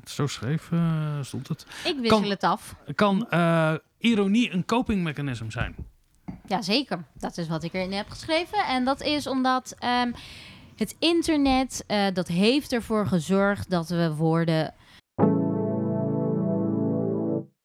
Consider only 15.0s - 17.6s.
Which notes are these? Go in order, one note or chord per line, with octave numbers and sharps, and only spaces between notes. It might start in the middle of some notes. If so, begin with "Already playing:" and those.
A2 C#3 E3 G3 A3